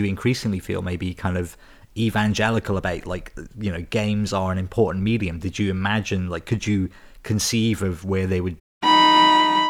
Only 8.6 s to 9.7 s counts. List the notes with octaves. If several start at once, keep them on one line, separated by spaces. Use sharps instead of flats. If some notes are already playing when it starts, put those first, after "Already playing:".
D#4 B5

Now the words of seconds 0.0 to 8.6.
increasingly feel maybe kind of evangelical about like you know games are an important medium? Did you imagine like could you conceive of where they would